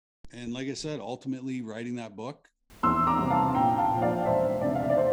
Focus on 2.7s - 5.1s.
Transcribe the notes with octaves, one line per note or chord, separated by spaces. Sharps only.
E2 C6 E6
A#5 D6
C3 G3
F5 A5
A#1 G5 A#5
F5 A5
A#2 F3
D5 F5
E1 C5 E5
D2 C3 D5
F5
E5
D5
C5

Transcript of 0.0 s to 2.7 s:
and like I said, ultimately writing that book,